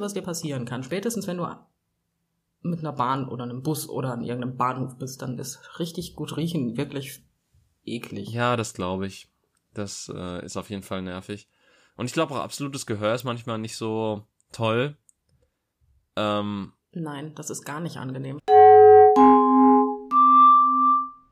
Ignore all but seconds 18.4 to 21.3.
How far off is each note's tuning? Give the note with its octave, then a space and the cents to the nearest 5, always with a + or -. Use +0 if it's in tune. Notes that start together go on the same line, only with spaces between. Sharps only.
G#4 +35 F#5 +20
C4 -10 G#4 +0 G#5 +0
C4 -15 D6 +0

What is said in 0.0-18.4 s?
was dir passieren kann. Spätestens wenn du mit einer Bahn oder einem Bus oder an irgendeinem Bahnhof bist, dann ist richtig gut riechen wirklich eklig. Ja, das glaube ich. Das äh, ist auf jeden Fall nervig. Und ich glaube auch absolutes Gehör ist manchmal nicht so toll. Ähm, Nein, das ist gar nicht angenehm.